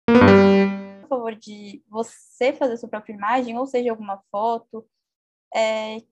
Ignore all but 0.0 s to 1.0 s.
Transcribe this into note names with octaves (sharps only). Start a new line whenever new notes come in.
A#3
B3
G2
G3